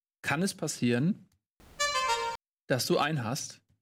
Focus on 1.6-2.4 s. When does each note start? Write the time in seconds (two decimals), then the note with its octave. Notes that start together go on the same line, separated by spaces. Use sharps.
1.80 D5
1.94 C5
2.08 A#4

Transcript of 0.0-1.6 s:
kann es passieren,